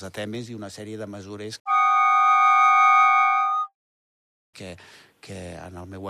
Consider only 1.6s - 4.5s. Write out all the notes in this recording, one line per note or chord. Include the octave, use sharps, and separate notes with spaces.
F#5 G5 C#6 D#6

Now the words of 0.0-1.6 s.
de temes i una sèrie de mesures